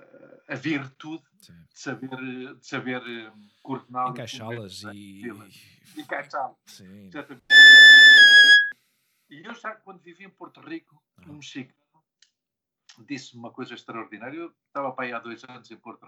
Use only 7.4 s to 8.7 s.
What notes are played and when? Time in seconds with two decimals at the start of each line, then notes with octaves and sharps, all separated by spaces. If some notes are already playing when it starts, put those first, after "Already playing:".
7.52 A6
8.17 G#6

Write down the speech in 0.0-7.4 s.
a virtude Sim. de saber, de saber eh, coordená-las. Encaixá-las e. Encaixá-las.